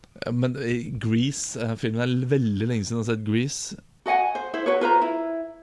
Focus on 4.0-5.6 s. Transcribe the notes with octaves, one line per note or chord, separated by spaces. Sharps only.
F#4 D#5 F#5 G#5
C5
E4 C5
F#4 B4 C#5
F4 B4 C5 A#5
E4